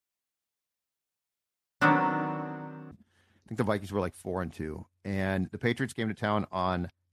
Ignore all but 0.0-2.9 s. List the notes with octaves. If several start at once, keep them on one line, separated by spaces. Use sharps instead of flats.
D#3 F#3 B3 C4 D4